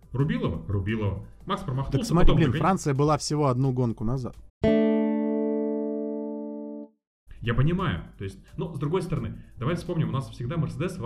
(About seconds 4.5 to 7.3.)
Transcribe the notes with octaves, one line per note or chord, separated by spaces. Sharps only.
A3 D4